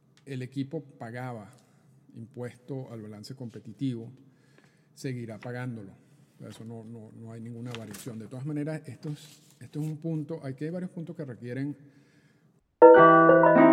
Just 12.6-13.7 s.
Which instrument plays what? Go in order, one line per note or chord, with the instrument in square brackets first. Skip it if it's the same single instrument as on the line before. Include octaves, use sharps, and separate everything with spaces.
[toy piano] E4 B4 D#5
[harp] E3 G4 F#6
[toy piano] C5
D#5 B5
[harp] C4 D#4 E4